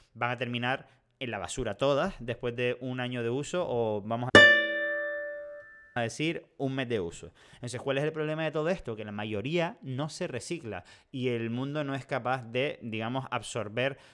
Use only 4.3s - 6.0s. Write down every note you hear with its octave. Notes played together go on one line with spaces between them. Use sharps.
D5 A6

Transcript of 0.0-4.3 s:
van a terminar en la basura todas después de un año de uso o vamos